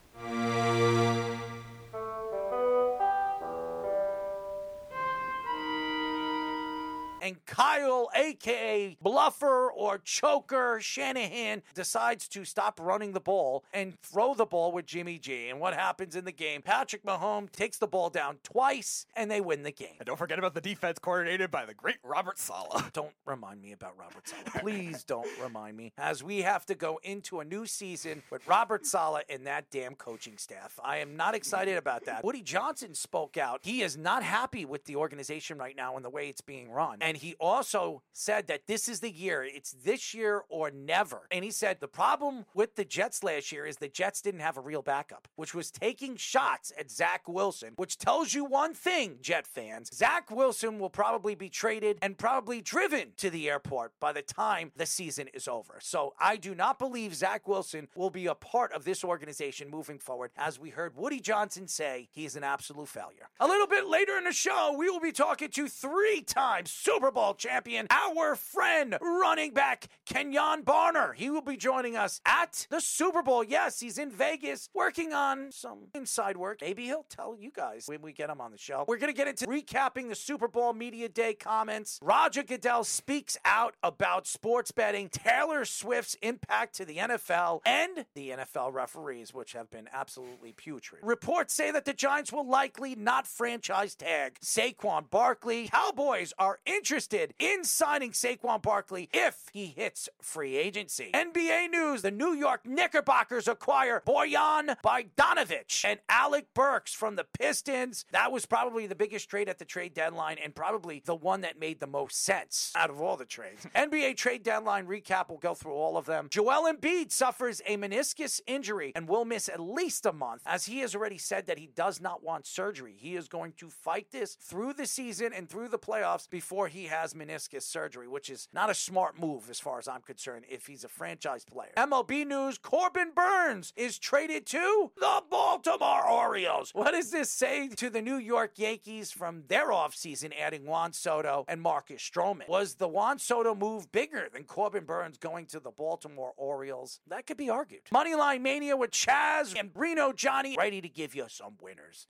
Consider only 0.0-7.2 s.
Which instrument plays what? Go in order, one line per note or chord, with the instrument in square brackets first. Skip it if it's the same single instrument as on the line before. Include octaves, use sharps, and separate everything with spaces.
[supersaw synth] A#2 A#3 D6 B6
[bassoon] A3
G3
B3
G4
E2
G3
[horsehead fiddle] C5
[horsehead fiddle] D#4 A#4 [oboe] B5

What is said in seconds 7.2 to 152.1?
and Kyle, aka Bluffer or Choker Shanahan, decides to stop running the ball and throw the ball with Jimmy G. And what happens in the game? Patrick Mahomes takes the ball down twice and they win the game. And don't forget about the defense coordinated by the great Robert Saleh. Don't remind me about Robert Saleh. Please don't remind me. As we have to go into a new season with Robert Saleh and that damn coaching staff. I am not excited about that. Woody Johnson spoke out. He is not happy with the organization right now and the way it's being run. And he also said that this is the year. It's this year or never. And he said the problem with the Jets last year is the Jets didn't have a real backup, which was taking shots at Zach Wilson, which tells you one thing, Jet fans. Zach Wilson will probably be traded and probably driven to the airport by the time the season is over. So I do not believe Zach Wilson will be a part of this organization moving forward. As we heard Woody Johnson say, he is an absolute failure. A little bit later in the show, we will be talking to three time Super Bowl champion, our friend, running back Kenjon Barner. He will be joining us at the Super Bowl. Yes, he's in Vegas working on some inside work. Maybe he'll tell you guys when we get him on the show. We're going to get into recapping the Super Bowl Media Day comments. Roger Goodell speaks out about sports betting, Taylor Swift's impact to the NFL, and the NFL referees, which have been absolutely putrid. Reports say that the Giants will likely not franchise tag Saquon Barkley. Cowboys are interested in signing Saquon Barkley if he hits free agency. NBA news the New York Knickerbockers acquire Bojan Bogdanovic and Alec Burks from the Pistons. That was probably the biggest trade at the trade deadline and probably the one that made the most sense out of all the trades. NBA trade deadline recap, we'll go through all of them. Joel Embiid suffers a meniscus injury and will miss at least a month, as he has already said that he does not want surgery. He is going to fight this through the season and through the playoffs before he has meniscus surgery, which is not a smart move as far as I'm concerned if he's a franchise player. MLB news Corbin Burnes is traded to the Baltimore Orioles. What does this say to the New York Yankees from their offseason adding Juan Soto and Marcus Stroman? Was the Juan Soto move bigger than Corbin Burnes going to the Baltimore Orioles? That could be argued. Moneyline Mania with Chaz and Reno Johnny ready to give you some winners.